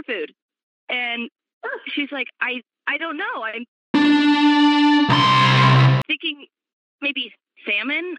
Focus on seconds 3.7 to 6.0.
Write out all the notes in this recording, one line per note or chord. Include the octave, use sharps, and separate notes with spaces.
D4
C2 C6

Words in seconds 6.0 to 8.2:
thinking maybe salmon.